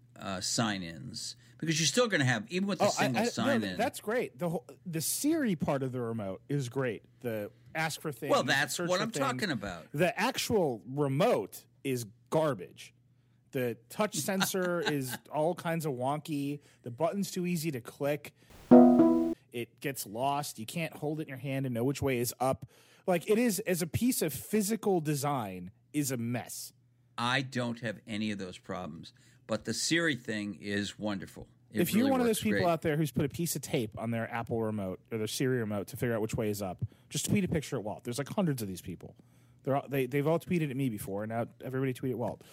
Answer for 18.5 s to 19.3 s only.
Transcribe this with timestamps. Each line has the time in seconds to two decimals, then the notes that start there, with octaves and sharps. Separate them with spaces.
18.71 B3 F4 D#5 E5
18.99 E4